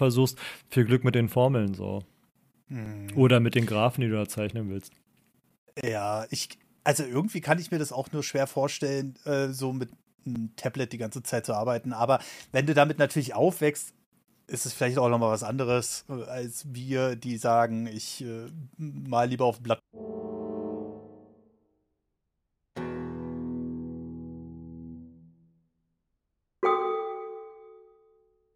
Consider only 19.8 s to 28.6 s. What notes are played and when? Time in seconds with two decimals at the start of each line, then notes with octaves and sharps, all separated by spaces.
19.95 D#2 G#2 D#3 F#3 A3
22.76 E2 B2
26.63 F#4 A4 G5 D#6